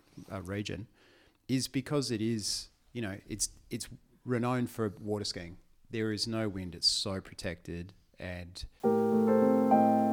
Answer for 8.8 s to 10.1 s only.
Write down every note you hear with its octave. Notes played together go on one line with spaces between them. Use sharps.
A2 G4 A#4
A3
A4 C5
C4
A2 D#5 G5